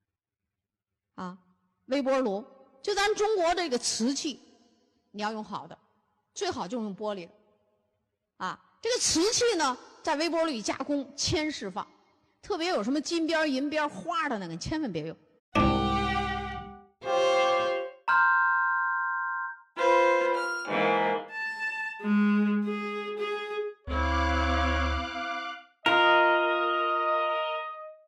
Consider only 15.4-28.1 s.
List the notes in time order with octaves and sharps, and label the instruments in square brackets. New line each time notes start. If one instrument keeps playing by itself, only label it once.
[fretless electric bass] C2 G#2 [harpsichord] D4 [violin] G4 F#5
[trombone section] F4 G4 [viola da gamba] C5 C#5
[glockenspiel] A#5 C6 F6 G6
[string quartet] F4 B4 C5
F6
G#2 E3 A#3
[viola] A5
G#3
G#4
G#4
[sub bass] D2 [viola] C4 E4 [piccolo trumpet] C#5 [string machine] F5 D6 F#6
[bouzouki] F4 [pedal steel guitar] A#4 [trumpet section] D#5